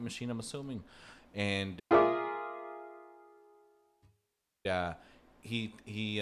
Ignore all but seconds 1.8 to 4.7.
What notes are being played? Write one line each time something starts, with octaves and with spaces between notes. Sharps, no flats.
F4 G#4 A#4 E5 D6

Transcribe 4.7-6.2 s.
uh, he he